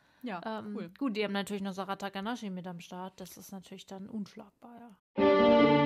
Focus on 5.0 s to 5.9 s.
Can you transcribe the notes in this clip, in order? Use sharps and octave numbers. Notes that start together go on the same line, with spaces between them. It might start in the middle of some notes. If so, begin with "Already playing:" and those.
G3 D4
A#3
D3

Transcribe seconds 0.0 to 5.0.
Ja, ähm, cool. Gut, die haben natürlich noch Sarah Takanashi mit am Start. Das ist natürlich dann unschlagbar, ja.